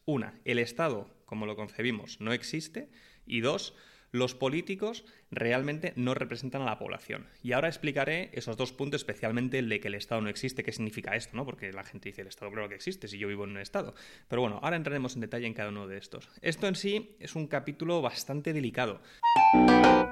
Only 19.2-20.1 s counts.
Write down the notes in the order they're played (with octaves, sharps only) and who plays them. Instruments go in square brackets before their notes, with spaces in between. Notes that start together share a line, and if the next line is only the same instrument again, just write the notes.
[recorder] A#5
[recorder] G5 [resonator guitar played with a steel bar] A5
[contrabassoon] B1
[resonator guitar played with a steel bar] B3 [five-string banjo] G4
[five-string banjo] F3 G4 A#4 [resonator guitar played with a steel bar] B4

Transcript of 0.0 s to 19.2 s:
Una, el Estado, como lo concebimos, no existe, y dos, los políticos realmente no representan a la población. Y ahora explicaré esos dos puntos, especialmente el de que el Estado no existe, qué significa esto, ¿no? Porque la gente dice, el Estado claro que existe, si yo vivo en un Estado. Pero bueno, ahora entraremos en detalle en cada uno de estos. Esto en sí es un capítulo bastante delicado.